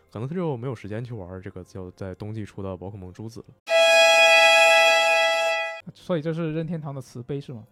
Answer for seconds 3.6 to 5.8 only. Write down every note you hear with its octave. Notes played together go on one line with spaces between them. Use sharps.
E5 G#5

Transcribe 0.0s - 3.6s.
可能他就没有时间去玩这个叫在冬季出的宝可梦珠子了。